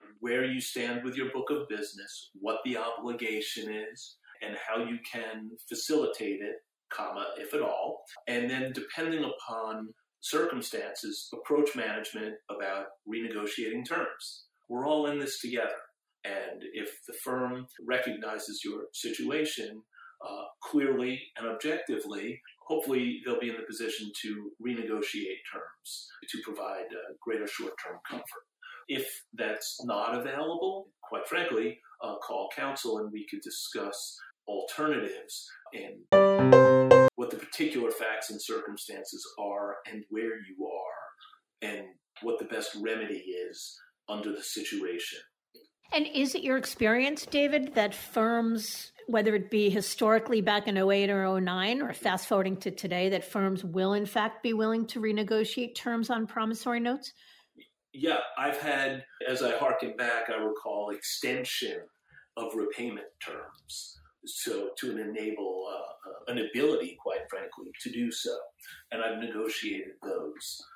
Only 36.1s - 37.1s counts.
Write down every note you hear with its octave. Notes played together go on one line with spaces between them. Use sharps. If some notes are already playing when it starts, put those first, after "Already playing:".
G3 D5
C3
C5
C3
C3 C5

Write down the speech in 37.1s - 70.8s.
what the particular facts and circumstances are and where you are and what the best remedy is under the situation. And is it your experience, David, that firms, whether it be historically back in 08 or 09 or fast forwarding to today, that firms will in fact be willing to renegotiate terms on promissory notes? Yeah, I've had, as I harken back, I recall extension of repayment terms. So to enable uh, uh an ability, quite frankly, to do so. And I've negotiated those.